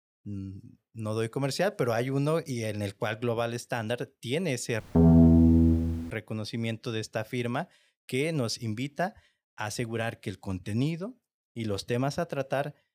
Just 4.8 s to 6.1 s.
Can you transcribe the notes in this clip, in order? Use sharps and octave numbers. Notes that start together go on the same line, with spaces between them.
E2